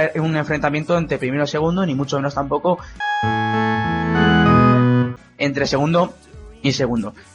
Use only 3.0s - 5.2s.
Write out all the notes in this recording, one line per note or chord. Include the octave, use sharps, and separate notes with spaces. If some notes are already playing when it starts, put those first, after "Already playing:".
Already playing: G#5
A2
A3
E2
G#3 F#5
B2 D#5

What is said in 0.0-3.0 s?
un enfrentamiento entre primero y segundo, ni mucho menos tampoco